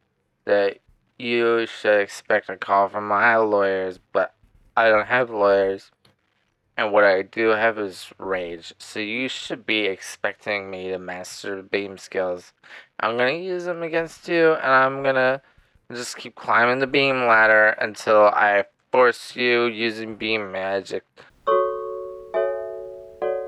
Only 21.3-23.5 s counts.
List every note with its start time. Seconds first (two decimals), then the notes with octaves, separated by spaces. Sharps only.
21.47 F#4 A4 C#5 C#6 E6
22.34 F#4 A4 C#5 E5 G#5
23.22 F#4 A4 C#5 D5 F#5